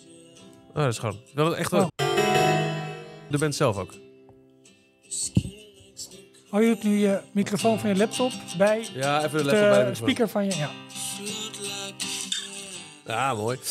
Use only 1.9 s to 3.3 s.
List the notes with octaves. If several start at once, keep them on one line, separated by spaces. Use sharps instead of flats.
D3 F4 G4
G#3 E4 F#4
D#3 E4 F#4